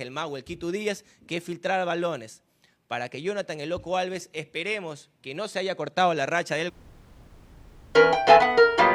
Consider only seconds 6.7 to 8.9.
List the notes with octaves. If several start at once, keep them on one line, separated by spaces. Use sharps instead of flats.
E2 C#4 A#4 B4
G5
E2 B3 C4 A4 E5 G#5
B3 F#5
A#4
B2 F#3 G3 A#3 B3 F4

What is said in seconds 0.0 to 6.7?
el mago, el Quito Díaz, que filtrar balones para que Jonathan el Loco Alves esperemos que no se haya cortado la racha del